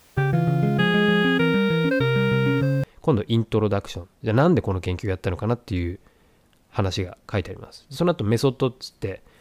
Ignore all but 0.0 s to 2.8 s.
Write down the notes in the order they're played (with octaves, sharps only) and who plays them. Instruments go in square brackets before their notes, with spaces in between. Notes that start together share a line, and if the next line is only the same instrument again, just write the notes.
[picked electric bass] C#3 [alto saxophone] G4
[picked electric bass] E3 [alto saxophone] F4
[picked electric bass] C#3
G#3
[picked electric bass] F3 [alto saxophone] G#4
[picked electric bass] G#3
F3
C4
[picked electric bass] E3 [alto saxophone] A#4
[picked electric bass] G3
E3
C#4
[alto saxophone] C5
[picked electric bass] C3 [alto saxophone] A#4
[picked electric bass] G3
C3
C#4
[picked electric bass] C#3 [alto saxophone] C5